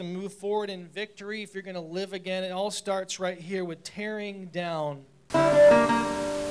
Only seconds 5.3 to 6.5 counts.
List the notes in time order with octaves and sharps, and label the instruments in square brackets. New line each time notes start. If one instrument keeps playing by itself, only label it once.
[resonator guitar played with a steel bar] D3 G3 E4
D4
A#3
A#3